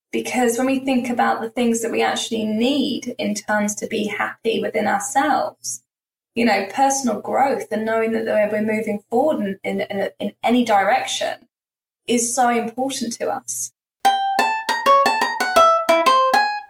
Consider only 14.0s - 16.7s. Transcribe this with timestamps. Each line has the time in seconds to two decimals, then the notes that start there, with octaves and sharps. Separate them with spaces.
14.05 G5
14.39 A5
14.69 A#5
14.86 C#5
15.06 A5
15.21 A#5
15.40 F#5
15.56 E5
15.89 E4
16.06 C5
16.34 G#5